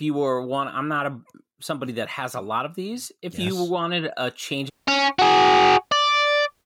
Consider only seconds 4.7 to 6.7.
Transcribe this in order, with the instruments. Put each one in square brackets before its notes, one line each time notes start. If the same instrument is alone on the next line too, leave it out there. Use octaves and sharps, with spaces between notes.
[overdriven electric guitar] C#4
F#4 G#4
D5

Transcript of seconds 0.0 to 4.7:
you were one. I'm not a somebody that has a lot of these. If you wanted a change